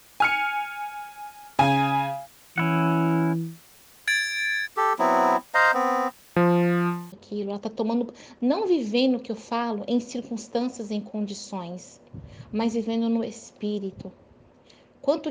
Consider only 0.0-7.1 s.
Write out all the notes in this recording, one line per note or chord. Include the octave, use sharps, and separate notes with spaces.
G#5 F6 C#7
C#3 G#5
E3 C#4 E4 F#5
G#6 A6 D7
G4 A4
F#3 B3 C4 E4
C5 D#5 F5 A#5
B3 C4
F3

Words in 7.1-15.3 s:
aquilo, ela está tomando, não vivendo o que eu falo em circunstâncias, em condições, mas vivendo no espírito. Quanto